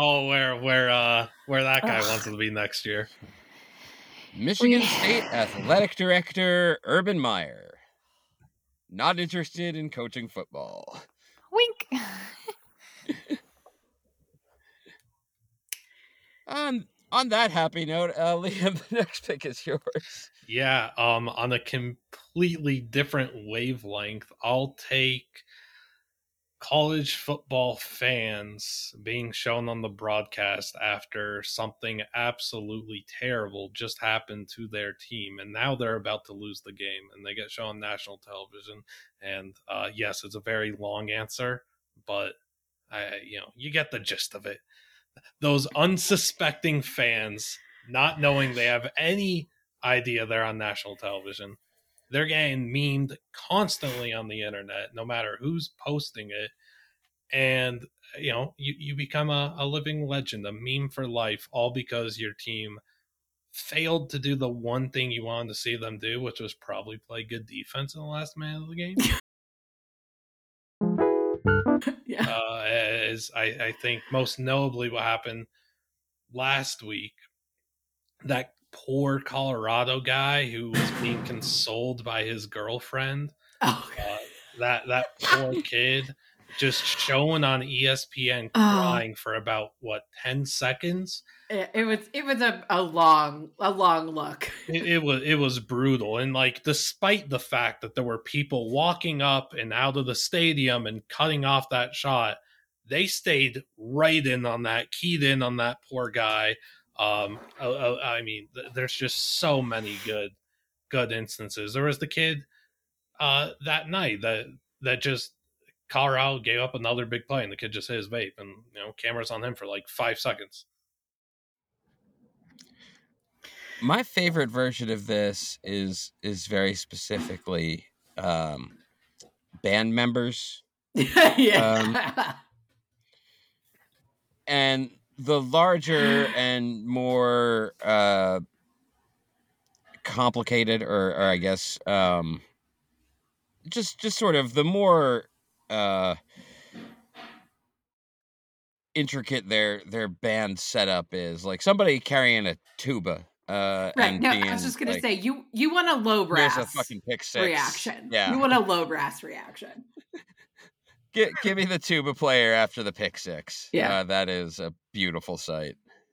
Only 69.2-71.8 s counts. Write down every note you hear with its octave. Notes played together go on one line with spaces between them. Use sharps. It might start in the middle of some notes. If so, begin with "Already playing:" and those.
F3 G#3
E4 F#4 G#4 B4
C#2 G2 A4 F6 F#6
B3 D4 E4